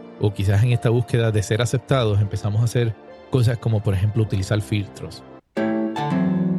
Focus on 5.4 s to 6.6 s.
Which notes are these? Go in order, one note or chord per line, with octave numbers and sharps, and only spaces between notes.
A3 E4 G4 C#5
D3 F#5 A5
E3 F#3 C4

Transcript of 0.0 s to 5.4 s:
o quizás en esta búsqueda de ser aceptados empezamos a hacer cosas como por ejemplo utilizar filtros